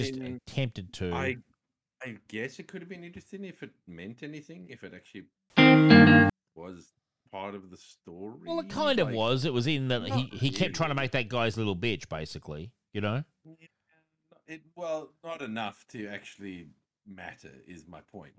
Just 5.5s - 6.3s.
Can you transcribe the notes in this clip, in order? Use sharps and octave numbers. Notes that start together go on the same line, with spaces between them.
D#3 C4
G2 A#3
A#3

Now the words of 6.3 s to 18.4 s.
was part of the story. well, it kind of was. It was in that he, he kept trying to make that guy's little bitch, basically. You know. It well, not enough to actually matter is my point.